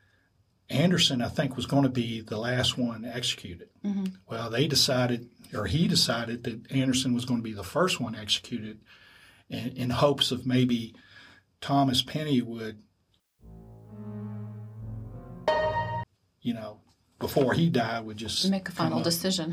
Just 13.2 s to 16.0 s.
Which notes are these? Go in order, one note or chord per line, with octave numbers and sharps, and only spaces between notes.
A1
A2 G#3 A3
F1 A2
B2 F3
A#1 G2 F3 D#5 A#5